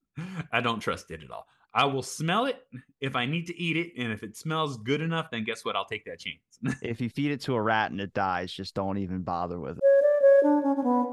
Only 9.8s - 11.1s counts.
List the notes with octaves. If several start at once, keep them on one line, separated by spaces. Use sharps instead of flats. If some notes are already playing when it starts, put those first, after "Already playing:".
C#5
D5
C#5
D4
C#4
C#4
B3